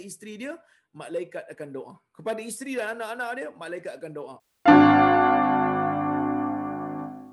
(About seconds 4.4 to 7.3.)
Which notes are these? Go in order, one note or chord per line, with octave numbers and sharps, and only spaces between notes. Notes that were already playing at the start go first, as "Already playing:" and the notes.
G#1 D4 F5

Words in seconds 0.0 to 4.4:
isteri dia malaikat akan doa. Kepada isteri dan anak-anak dia malaikat akan doa.